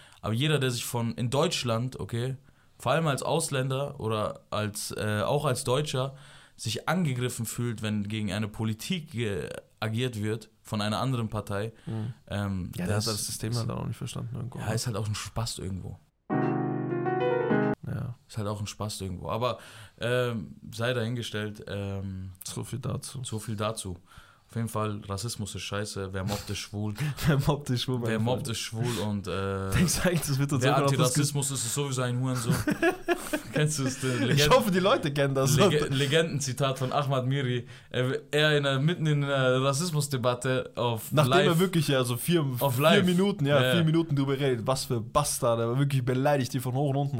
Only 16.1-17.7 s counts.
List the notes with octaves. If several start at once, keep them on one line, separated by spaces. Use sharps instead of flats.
C3 D#3 G#3 F#4
F4
F#4
F4
F#4
B4
A#4
A4
C3 D#3 G#3 G#4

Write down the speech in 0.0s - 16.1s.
Aber jeder, der sich von in Deutschland, okay, vor allem als Ausländer oder als, äh, auch als Deutscher, sich angegriffen fühlt, wenn gegen eine Politik agiert wird von einer anderen Partei. Ähm, Ja, der hat das System halt auch nicht verstanden irgendwo. ja, ist halt auch ein Spaß irgendwo.